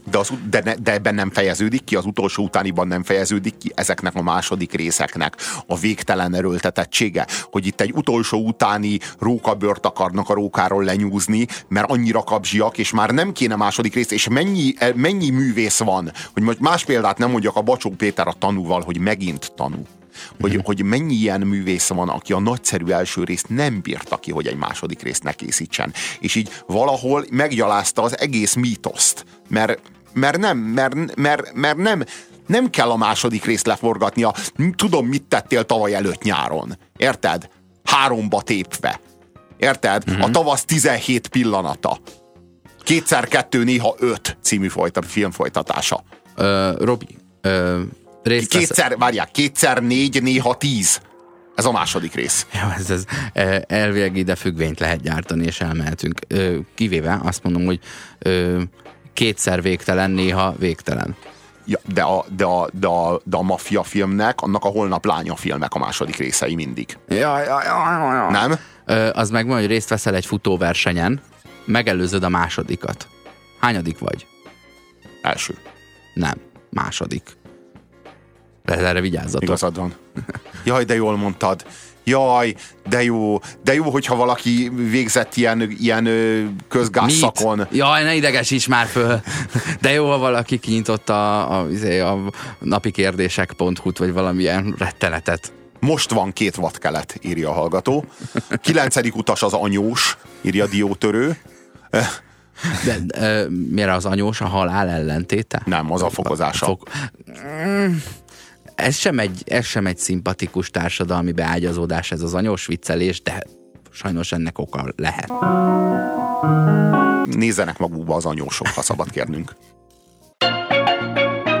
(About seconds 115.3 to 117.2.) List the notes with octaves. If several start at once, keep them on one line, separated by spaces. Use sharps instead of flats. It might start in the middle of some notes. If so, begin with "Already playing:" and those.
Already playing: B3
F#3 F4
D#4
B3
B3
D#3
G#3
C#4 F#4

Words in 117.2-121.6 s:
Nézzenek magukba az anyósok, ha szabad kérnünk.